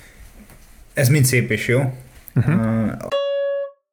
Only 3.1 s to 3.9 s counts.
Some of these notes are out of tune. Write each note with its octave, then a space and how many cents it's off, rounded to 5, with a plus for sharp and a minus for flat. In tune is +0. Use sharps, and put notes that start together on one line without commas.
C#5 +20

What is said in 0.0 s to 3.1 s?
ez mind szép és jó. Uh-huh.